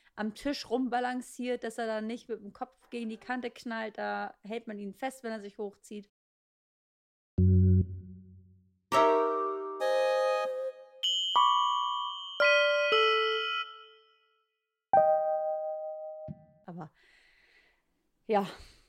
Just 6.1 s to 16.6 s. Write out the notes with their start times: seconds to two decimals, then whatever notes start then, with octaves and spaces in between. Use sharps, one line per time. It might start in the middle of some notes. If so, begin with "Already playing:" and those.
7.38 F#2
8.92 D#4 G4 A#4 C#5 E5 A#5
9.81 C5 D#5 G#5 D#6
11.03 F#7 G7
11.36 B5 C#6 D6
12.40 D5 C6 F6 B6 D#7
12.92 A4 E6 F#7
14.93 D#5 G5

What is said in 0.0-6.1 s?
am Tisch rumbalanciert, dass er da nicht mit dem Kopf gegen die Kante knallt. Da hält man ihn fest, wenn er sich hochzieht.